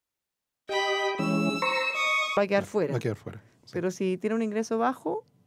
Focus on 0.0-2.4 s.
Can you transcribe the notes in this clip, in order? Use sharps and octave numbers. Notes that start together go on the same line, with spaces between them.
G4 D#5 G5 B5
E3 G#3 C#4 E6
C5 A#5 C#6
D#5 C#6 D#6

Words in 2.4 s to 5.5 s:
Va a quedar claro, fuera. Va a quedar fuera. sí. pero si tiene un ingreso bajo,